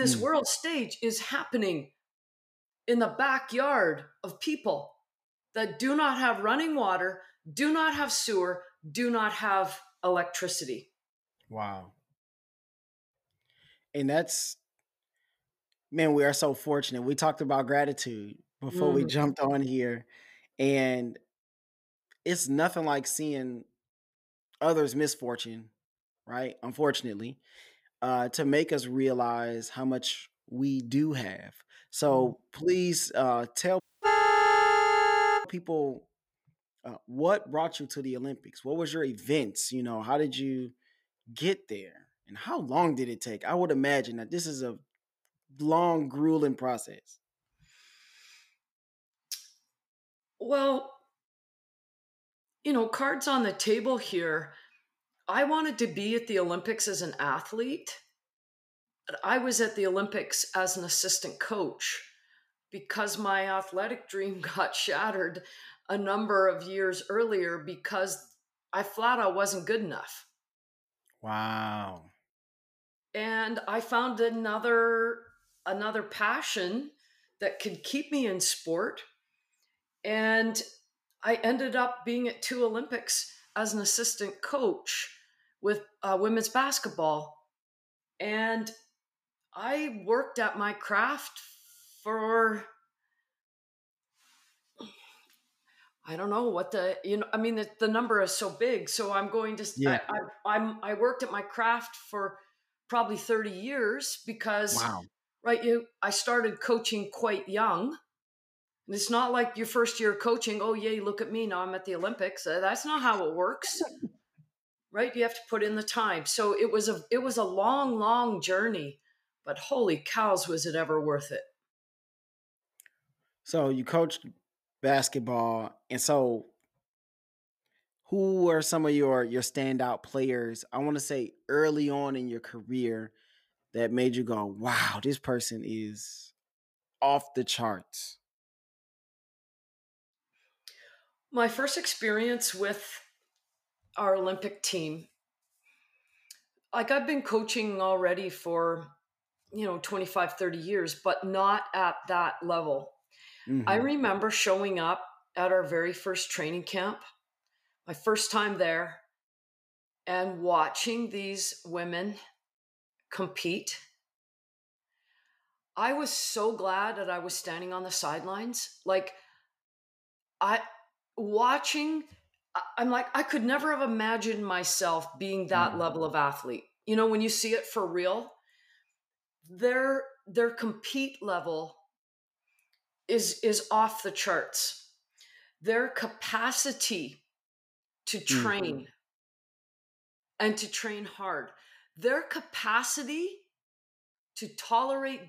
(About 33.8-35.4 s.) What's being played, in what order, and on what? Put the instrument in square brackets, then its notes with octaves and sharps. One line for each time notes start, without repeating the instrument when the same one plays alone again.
[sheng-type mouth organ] G#4 A4 F6